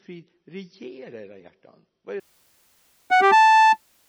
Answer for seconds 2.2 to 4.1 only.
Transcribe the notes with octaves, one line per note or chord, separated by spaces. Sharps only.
F#5
G4
A5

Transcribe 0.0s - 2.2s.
frid regera era hjärtan. Vad är